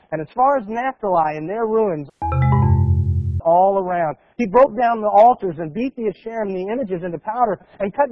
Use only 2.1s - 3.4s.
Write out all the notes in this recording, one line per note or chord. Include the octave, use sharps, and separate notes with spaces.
E2
C3
G#3
G2
F2